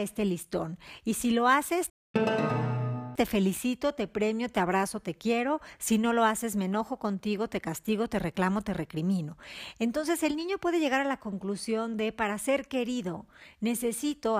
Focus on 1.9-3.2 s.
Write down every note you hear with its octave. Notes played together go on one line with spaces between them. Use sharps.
A3
A3
D#3
B2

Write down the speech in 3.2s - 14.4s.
te felicito, te premio, te abrazo, te quiero. Si no lo haces, me enojo con contigo, te castigo, te reclamo, te recrimino. Entonces el niño puede llegar a la conclusión de para ser querido necesito